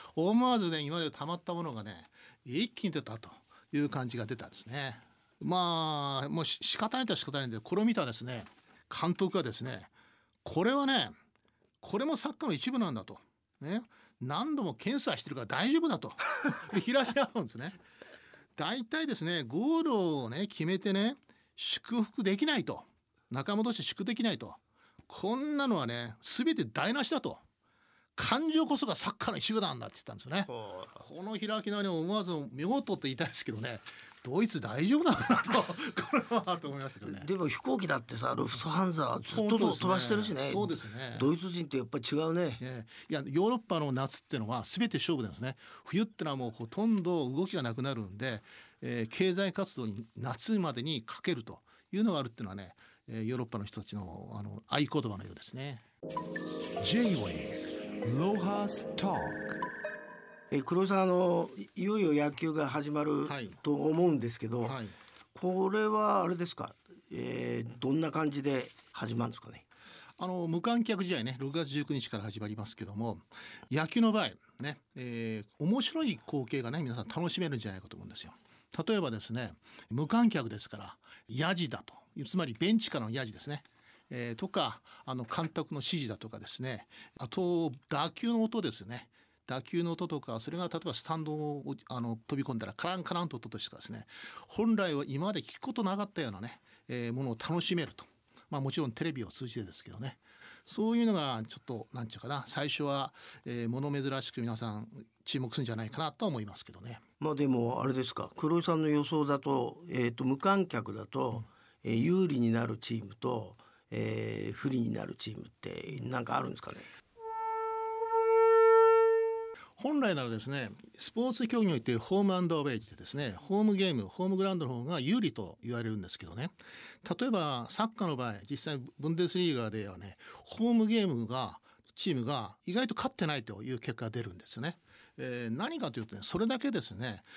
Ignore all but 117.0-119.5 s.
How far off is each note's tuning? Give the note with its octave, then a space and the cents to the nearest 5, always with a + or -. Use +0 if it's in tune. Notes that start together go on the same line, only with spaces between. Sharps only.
A4 +20
A4 +40